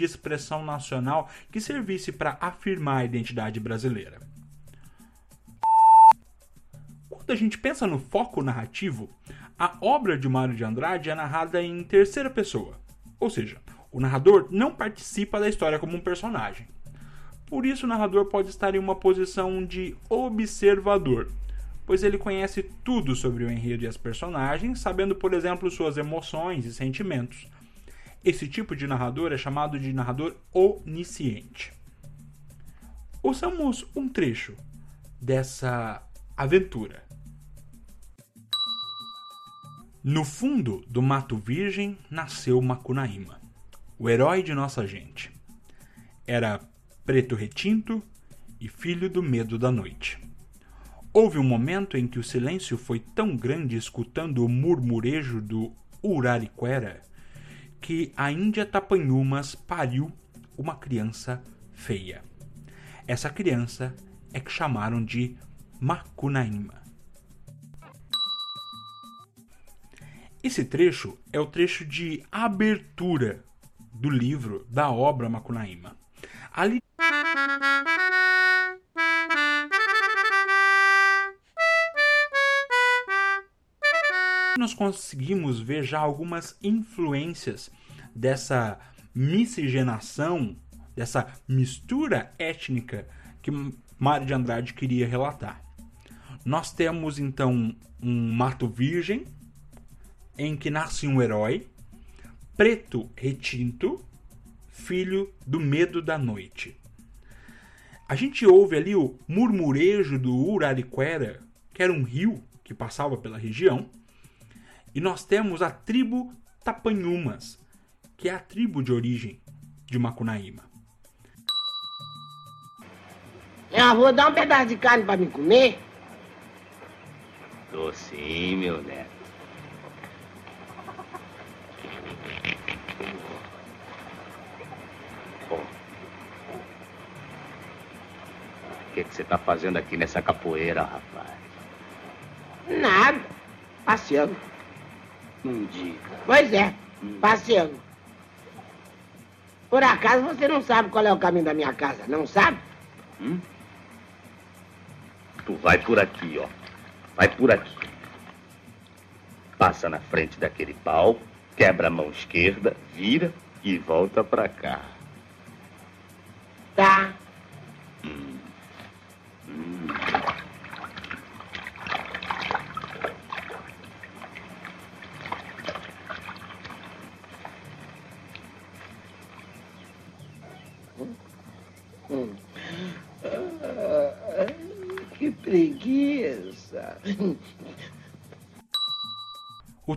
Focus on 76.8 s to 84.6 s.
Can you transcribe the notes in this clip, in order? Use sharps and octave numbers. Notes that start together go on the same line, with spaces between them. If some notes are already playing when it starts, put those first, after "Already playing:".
E4
D4
E4
C#4
C#4
C#4
E4
F#4
F#4
E4
E4
D4
G4
A4
G4
A4
G4
A4
G4
A4
G4
G4
E5
D5
C#5
B4
G4
D5
E5
D5
F#4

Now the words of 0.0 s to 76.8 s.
expressão nacional que servisse para afirmar a identidade brasileira. Quando a gente pensa no foco narrativo, a obra de Mário de Andrade é narrada em terceira pessoa, ou seja, o narrador não participa da história como um personagem. Por isso, o narrador pode estar em uma posição de observador, pois ele conhece tudo sobre o enredo e as personagens, sabendo, por exemplo, suas emoções e sentimentos. Esse tipo de narrador é chamado de narrador onisciente. Ouçamos um trecho dessa aventura. No fundo do Mato Virgem nasceu Macunaíma, o herói de nossa gente. Era preto retinto e filho do medo da noite. Houve um momento em que o silêncio foi tão grande escutando o murmurejo do Urariquera que a Índia Tapanhumas pariu uma criança feia. Essa criança é que chamaram de Macunaíma. Esse trecho é o trecho de abertura do livro da obra Macunaíma. Ali